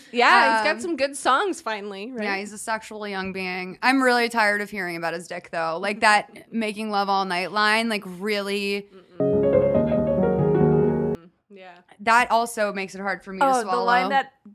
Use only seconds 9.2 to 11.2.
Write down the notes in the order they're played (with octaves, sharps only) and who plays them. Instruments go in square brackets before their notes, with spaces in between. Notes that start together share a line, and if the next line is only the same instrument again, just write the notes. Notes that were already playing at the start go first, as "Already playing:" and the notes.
Already playing: [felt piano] C#3 F#3 D#5
C#2
C#5
C#2 C5
C#5
D#2 D#5
D#5
D#2
C#5
F#3
A#4
D#3 G#4
F#4
D#2
G#4
D#2
G#4